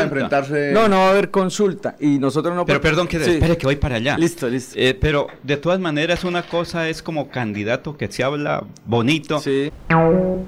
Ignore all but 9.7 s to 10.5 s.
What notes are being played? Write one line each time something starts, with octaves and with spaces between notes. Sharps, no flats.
E3
F#3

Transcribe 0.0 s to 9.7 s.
enfrentarse... No, no va a haber consulta y nosotros no... Pero perdón, que Sí. espere que voy para allá. Listo, listo. Eh, pero de todas maneras, una cosa es como candidato que se habla bonito.